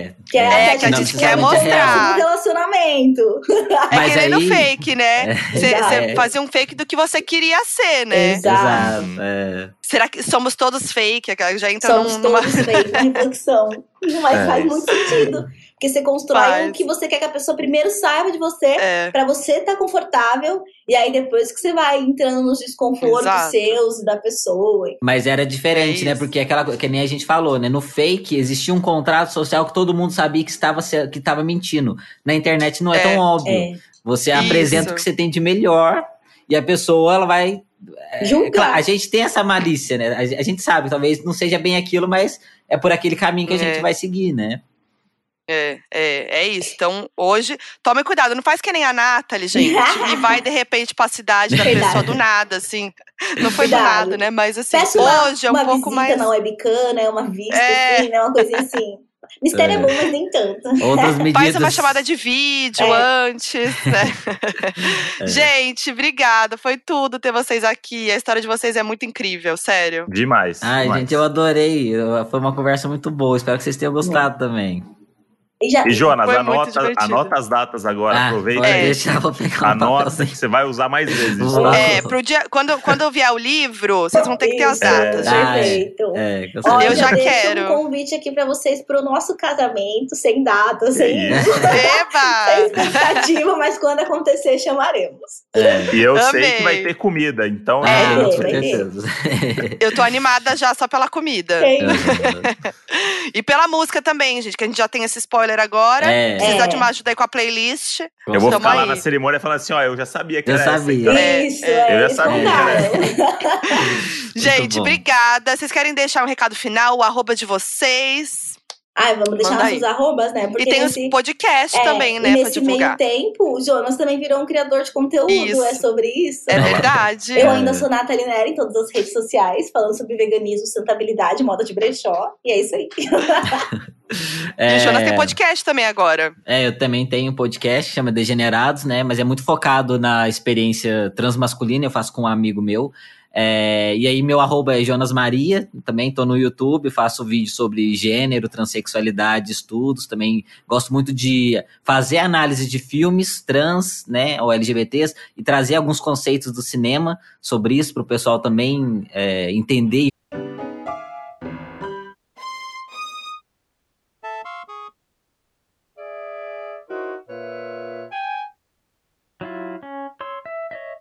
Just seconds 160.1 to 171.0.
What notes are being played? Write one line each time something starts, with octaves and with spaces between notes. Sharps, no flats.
C#3 G3 B3 D4
B3 C#4 D#4 G#4
E5 F5 G#5 D6
G#1 E2
G3 B5 G6
C6
D#6
A4 E5 A5
F5 C6 C#6 E6
G#4 C#6 D#6
G#4 D5 E5
D#4 E4 F#4 A#4 C5 C#5
A#2 F4 B4 C#5 E5
G5 G#5
F#3 E4 F4
C#4
C#5 C6 E6
E5
C#5 D#5 E5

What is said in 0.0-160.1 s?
É. Que é, É, a que a gente põe quer no começo mostrar. do relacionamento. É Mas que nem no aí- fake, né? Você Exato. fazia um fake do que você queria ser, né? Exato. Exato. é. Será que somos todos fake? Já entra Somos num- numa. todos fake, reflexão. Mas É faz isso. muito sentido. Porque você constrói Faz. o que você quer que a pessoa primeiro saiba de você, É, pra você estar confortável. E aí depois que você vai entrando nos desconfortos Exato. seus e da pessoa. Mas era diferente, É né? Porque aquela que nem a gente falou, né? No fake existia um contrato social que todo mundo sabia que estava que estava mentindo. Na internet não é, É, tão óbvio. É. Você Isso. apresenta o que você tem de melhor e a pessoa ela vai É, Julgar. claro, a gente tem essa malícia, né? A, a gente sabe, talvez não seja bem aquilo, mas é por aquele caminho que a É. gente vai seguir, né? É, é, é isso. Então, hoje, tome cuidado. Não faz que nem a Nathalie, gente. e vai, de repente, pra cidade da Cuidado. pessoa do nada, assim. Não foi do Cuidado. nada, né? Mas, assim, uma, hoje é um uma pouco visita mais. na webcam, né? Uma vista, É. assim, né? Uma coisinha assim. Mistério é, É. bom, mas nem tanto. Outras medidas. Faz uma chamada de vídeo É. antes, né? É. Gente, obrigada. Foi tudo ter vocês aqui. A história de vocês é muito incrível, sério. Demais. Ai, demais. gente, eu adorei. Eu- Foi uma conversa muito boa. Espero que vocês tenham gostado também. E já, E Jonas, anota, anota as datas agora, ah, aproveita. É. deixar, vou pegar um Anota, que você vai usar mais vezes. É, pro dia, quando, quando eu vier o livro, vocês vão ter que ter as Isso, datas, É. gente. É. Perfeito. É, que eu. Eu já deixo quero. um convite aqui pra vocês pro nosso casamento, sem data, Que sem, isso. sem Eba! expectativa, mas quando acontecer, chamaremos. É. E eu Amei. sei que vai ter comida, então. É, Ah, vai com ter, vai ter. certeza. Eu tô animada já só pela comida. E pela música também, gente, que a gente já tem esse spoiler agora. É. Precisa É. de uma ajuda aí com a playlist. Eu vou Tamo ficar lá na cerimônia falando assim: ó, eu já sabia que Eu era sabia. essa. É, Isso, é. é, Eu já sabia. Gente, obrigada. Vocês querem deixar um recado final, o arroba de vocês? Ai, vamos deixar Manda nossos arrobas, né? e Porque tem nesse, os podcasts é, também, e né, pra nesse meio tempo, o Jonas também virou um criador de conteúdo, Isso. é sobre isso. É verdade. Eu ainda sou Nathalie Neri em todas as redes sociais, falando sobre veganismo, sustentabilidade, moda de brechó. E é isso aí. E o Jonas tem É. podcast também agora. É, eu também tenho um podcast, chama Degenerados, né? Mas é muito focado na experiência transmasculina, eu faço com um amigo meu. É, e aí, meu arroba é Jonas Maria, também tô no YouTube, faço vídeo sobre gênero, transexualidade, estudos, também gosto muito de fazer análise de filmes trans, né, ou LGBTs, e trazer alguns conceitos do cinema sobre isso, para o pessoal também é, entender e